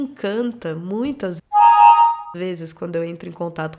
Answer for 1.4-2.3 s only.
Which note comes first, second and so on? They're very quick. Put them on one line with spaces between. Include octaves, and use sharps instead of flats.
G#5 D#6 A#5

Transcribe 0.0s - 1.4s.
encanta muitas